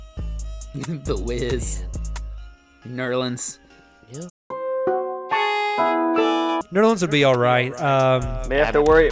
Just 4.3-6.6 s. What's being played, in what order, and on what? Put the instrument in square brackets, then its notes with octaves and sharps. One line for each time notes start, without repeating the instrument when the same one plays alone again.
[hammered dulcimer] C5
[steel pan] F#4
[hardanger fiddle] G#4 [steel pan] G#5 A5 C#6
[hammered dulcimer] B3 E4 B4
[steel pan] A4 E6 [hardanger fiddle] D5 G#5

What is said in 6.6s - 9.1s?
Nerlens would be all right. Um, May have to worry.